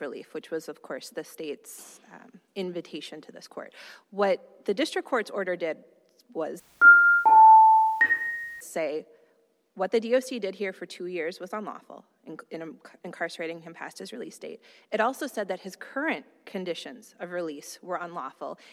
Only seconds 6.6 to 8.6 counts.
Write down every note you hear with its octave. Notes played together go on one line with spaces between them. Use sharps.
F6
A5
A#6